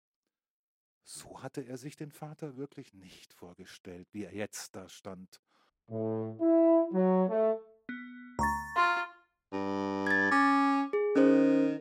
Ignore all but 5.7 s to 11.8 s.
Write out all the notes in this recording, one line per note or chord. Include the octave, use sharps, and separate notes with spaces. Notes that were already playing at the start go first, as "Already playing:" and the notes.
A2
E4
F#3
A3
B3
D2 A#5 C#6 A6
F4 F5 C6
G2
G#6 A6
C#4 D6
G#4
D#3 C#4 C5